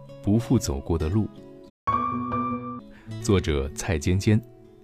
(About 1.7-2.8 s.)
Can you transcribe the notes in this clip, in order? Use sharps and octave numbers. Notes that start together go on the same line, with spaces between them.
C#6
B3 D6
B2
B3 D6
B3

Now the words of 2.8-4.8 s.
作者蔡尖尖。